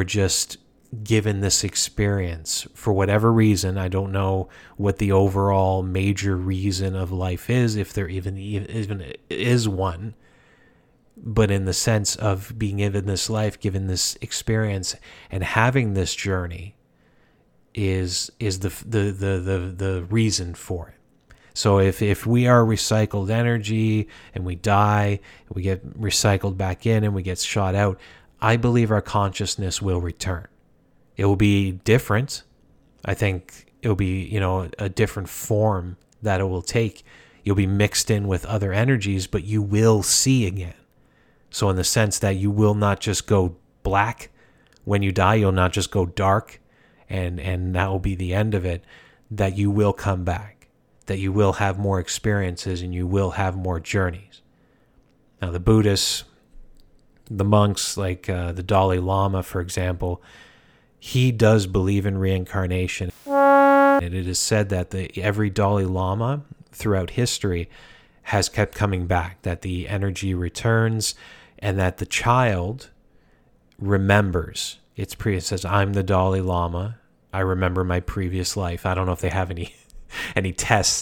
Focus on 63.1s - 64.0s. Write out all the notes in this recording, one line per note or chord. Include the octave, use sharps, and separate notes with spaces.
C#4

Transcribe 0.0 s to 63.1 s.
just given this experience for whatever reason. I don't know what the overall major reason of life is, if there even even is one. But in the sense of being given this life, given this experience, and having this journey, is is the the the the, the reason for it. So if, if we are recycled energy and we die, we get recycled back in and we get shot out, I believe our consciousness will return. It will be different. I think it will be, you know, a different form that it will take. You'll be mixed in with other energies, but you will see again. So, in the sense that you will not just go black when you die, you'll not just go dark and, and that will be the end of it, that you will come back, that you will have more experiences and you will have more journeys. Now, the Buddhists, the monks, like uh, the Dalai Lama, for example, he does believe in reincarnation,